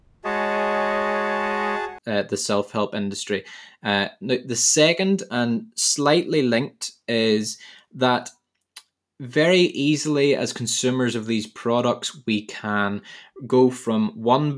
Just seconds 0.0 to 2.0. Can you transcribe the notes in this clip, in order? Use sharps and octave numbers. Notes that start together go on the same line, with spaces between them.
G#3 F#4 G#4 C#5 D#5 A5